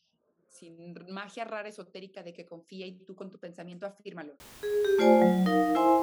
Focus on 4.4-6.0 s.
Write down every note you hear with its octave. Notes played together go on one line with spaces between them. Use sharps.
G#4
G4
A3 F4 C5 D5 G#5
F#3
D#4 A#4 F5
E4 C5 E5 G#5 C6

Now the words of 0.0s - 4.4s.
sin magia rara esotérica de que confía y tú con tu pensamiento afírmalo.